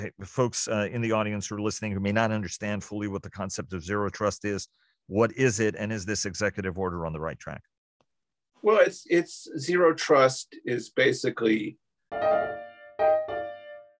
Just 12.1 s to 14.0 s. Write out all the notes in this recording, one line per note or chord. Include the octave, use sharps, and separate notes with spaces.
D5 F5
D#5 G5
D5 F5
D5 F5
D#5 G5
D5 F5